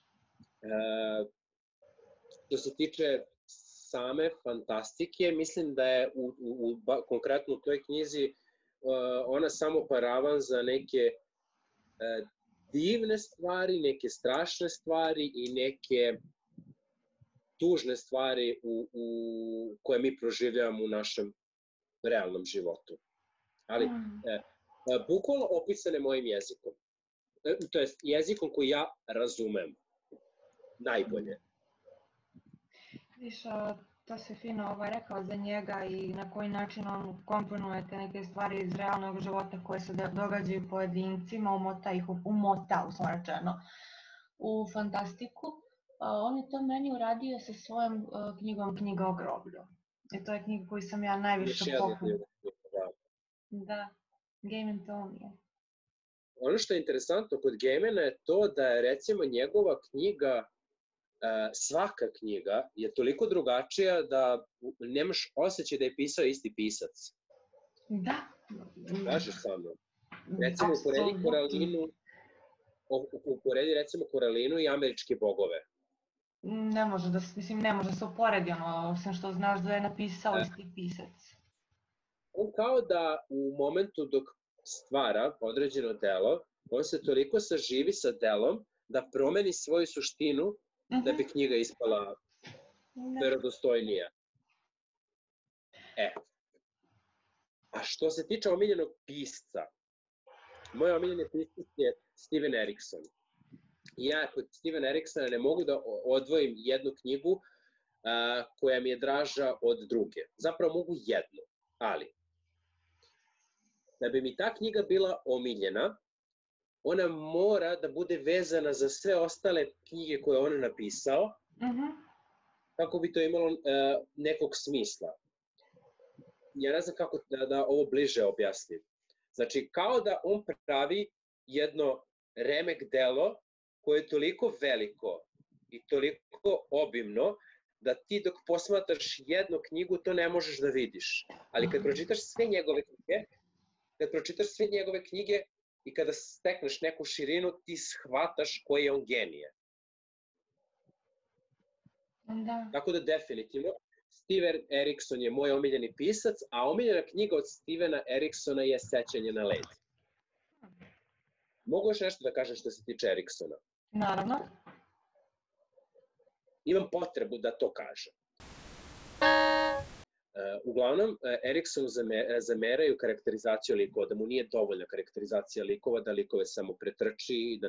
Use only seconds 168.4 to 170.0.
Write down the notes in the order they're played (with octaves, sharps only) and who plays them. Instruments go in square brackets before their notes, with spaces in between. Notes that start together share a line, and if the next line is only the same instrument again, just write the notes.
[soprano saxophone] D#4 [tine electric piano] C#5 G#5 G#6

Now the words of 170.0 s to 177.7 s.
Uh, uglavnom, uh, Erikson zameraju karakterizaciju likova, da mu nije dovoljna karakterizacija likova, da likove samo pretrči i da